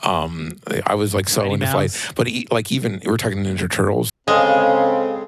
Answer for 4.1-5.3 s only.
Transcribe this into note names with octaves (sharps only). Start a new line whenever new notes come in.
C#3 G#3 C4 A4 F5 G#5